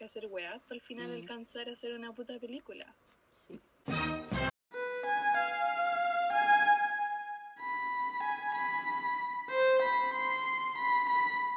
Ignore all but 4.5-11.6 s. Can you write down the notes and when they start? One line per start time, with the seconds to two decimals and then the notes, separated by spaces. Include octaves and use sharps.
4.74 B4
5.06 G#5
5.37 F5
6.32 G#5
7.59 B5
8.23 G#5
8.54 B5
9.50 C5
9.82 B5
10.14 C6
10.78 B5
11.09 B5